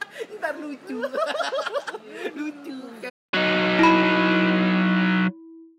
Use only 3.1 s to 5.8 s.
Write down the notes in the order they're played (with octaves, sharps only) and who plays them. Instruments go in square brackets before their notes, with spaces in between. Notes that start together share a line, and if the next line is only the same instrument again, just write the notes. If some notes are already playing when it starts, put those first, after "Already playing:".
[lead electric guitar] F#3 D#4
[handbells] E4 B5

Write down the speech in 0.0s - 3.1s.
Ntar lucu. lucu.